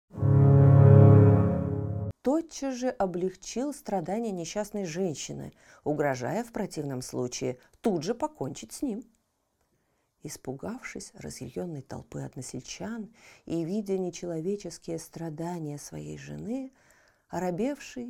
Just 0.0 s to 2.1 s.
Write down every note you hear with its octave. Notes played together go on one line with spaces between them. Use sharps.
F2 G#2 C#3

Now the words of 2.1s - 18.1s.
тотчас же облегчил страдания несчастной женщины, угрожая в противном случае тут же покончить с ним. Испугавшись разъяренной толпы односельчан и видя нечеловеческие страдания своей жены, оробевший